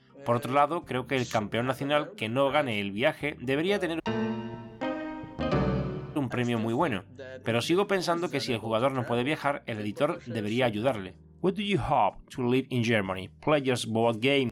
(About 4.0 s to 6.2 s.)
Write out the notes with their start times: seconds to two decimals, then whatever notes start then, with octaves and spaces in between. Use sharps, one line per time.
4.06 A#2 A3 A#5
4.81 C4 D#4 D#5
5.39 D#2 C4 D#5
5.52 C2 D3 F#3 D5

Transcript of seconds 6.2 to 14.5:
un premio muy bueno, pero sigo pensando que si el jugador no puede viajar, el editor debería ayudarle. What do you hope to live in Germany? Players Board Game.